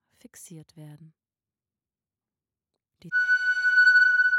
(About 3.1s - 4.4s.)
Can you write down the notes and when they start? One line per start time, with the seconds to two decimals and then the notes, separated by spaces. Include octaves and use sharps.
3.11 F#6